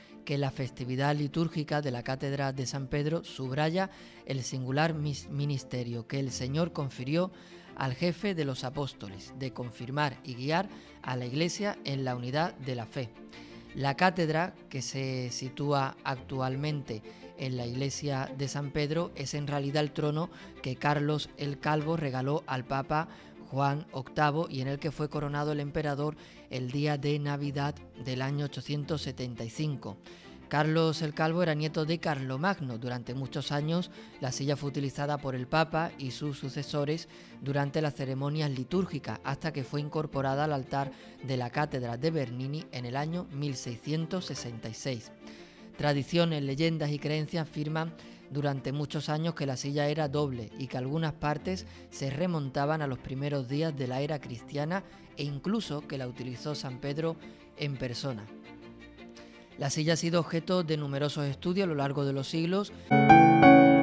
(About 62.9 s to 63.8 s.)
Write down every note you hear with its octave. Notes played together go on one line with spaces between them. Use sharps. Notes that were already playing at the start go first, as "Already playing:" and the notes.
Already playing: C#3 A3 F#5
E3 G5
C#4 F#5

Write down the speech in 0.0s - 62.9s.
que la festividad litúrgica de la Cátedra de San Pedro subraya el singular ministerio que el Señor confirió al jefe de los apóstoles de confirmar y guiar a la Iglesia en la unidad de la fe. La cátedra, que se sitúa actualmente en la iglesia de San Pedro, es en realidad el trono que Carlos el Calvo regaló al Papa Juan VIII y en el que fue coronado el emperador el día de Navidad del año 875. Carlos el Calvo era nieto de Carlomagno. Durante muchos años la silla fue utilizada por el Papa y sus sucesores durante las ceremonias litúrgicas hasta que fue incorporada al altar de la Cátedra de Bernini en el año 1666. Tradiciones, leyendas y creencias afirman durante muchos años que la silla era doble y que algunas partes se remontaban a los primeros días de la era cristiana e incluso que la utilizó San Pedro en persona. La silla ha sido objeto de numerosos estudios a lo largo de los siglos